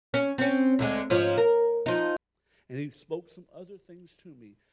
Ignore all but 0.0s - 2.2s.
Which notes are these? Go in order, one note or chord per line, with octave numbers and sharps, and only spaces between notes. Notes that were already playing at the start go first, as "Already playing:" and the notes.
C#4
C4 C#4
D2 D3 G#3
G#2 F3 C#4
A#4
F3 D#4